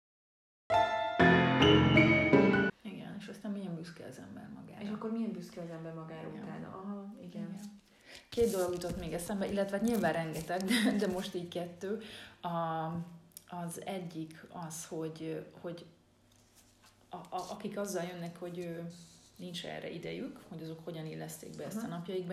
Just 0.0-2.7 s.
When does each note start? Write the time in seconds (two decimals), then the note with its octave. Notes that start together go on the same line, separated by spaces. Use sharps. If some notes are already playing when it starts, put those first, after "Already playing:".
0.70 E5 F5 A5
1.19 F1 F2 F#4 F5 G#6 A6
1.60 F1 D#3 G#3 F7 F#7
1.94 A2 D#4 C#7 D7
2.33 C#3 G3 A3 C#4
2.53 F#6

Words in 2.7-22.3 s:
Igen, és aztán milyen büszke az ember magára. És akkor milyen büszke az ember magára igen. utána. Aha, igen. igen. Két dolog jutott még eszembe, illetve nyilván rengeteg, de, de most így kettő. A, az egyik az, hogy, hogy a, a, akik azzal jönnek, hogy nincs erre idejük, hogy azok hogyan illeszték be ezt a napjaikba.